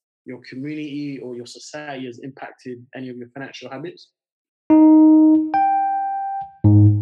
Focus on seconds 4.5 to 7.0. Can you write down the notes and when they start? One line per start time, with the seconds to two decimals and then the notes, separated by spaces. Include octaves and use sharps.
4.70 D#4
5.54 G5
6.64 G#2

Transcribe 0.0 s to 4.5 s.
your community or your society has impacted any of your financial habits?